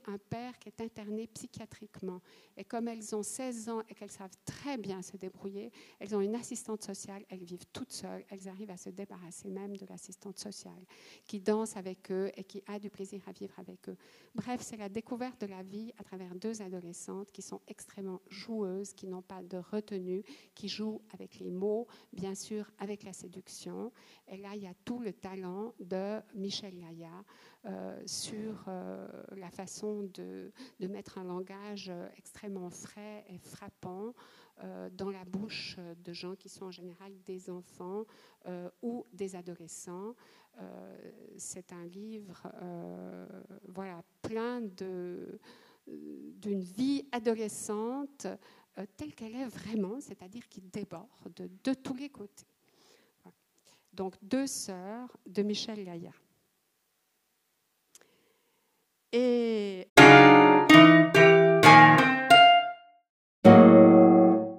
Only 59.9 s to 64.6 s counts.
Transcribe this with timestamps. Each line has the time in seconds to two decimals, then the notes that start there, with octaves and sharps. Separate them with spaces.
59.97 C#3 F#3 D4 D#4 F4 G#4
60.69 E3 D#4
61.14 E3 G4
61.63 A#2 D#3 F3 G#5
61.98 C4
62.30 F5
63.44 A2 F#3 A#3 F#4 G#4 D#5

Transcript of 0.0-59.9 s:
un père qui est interné psychiatriquement. Et comme elles ont 16 ans et qu'elles savent très bien se débrouiller, elles ont une assistante sociale, elles vivent toutes seules, elles arrivent à se débarrasser même de l'assistante sociale, qui danse avec eux et qui a du plaisir à vivre avec eux. Bref, c'est la découverte de la vie à travers deux adolescentes qui sont extrêmement joueuses, qui n'ont pas de retenue, qui jouent avec les mots, bien sûr avec la séduction. Et là, il y a tout le talent de Michel Laya euh, sur euh, la façon de, mettre un langage extrêmement frais et frappant euh, dans la bouche de gens qui sont en général des enfants ou des adolescents. C'est un livre voilà, plein d'une vie adolescente telle qu'elle est vraiment, c'est-à-dire qui déborde de tous les côtés. Donc deux sœurs de Michel Laya. Et